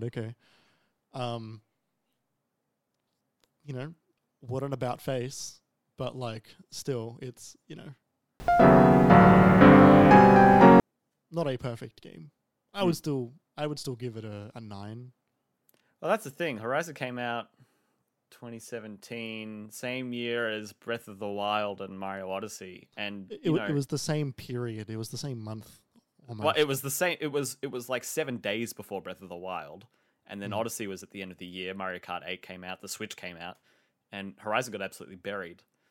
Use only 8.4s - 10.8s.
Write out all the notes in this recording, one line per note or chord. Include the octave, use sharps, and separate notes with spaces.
F5
D#2 C#3 F#3 B3 E5
A1 G2 D3 F#3 F5
G#1 G2 D3 G3 C4
B2 G3 C4 G#5
G5
C#3 F#3 A#3 C#4 A#5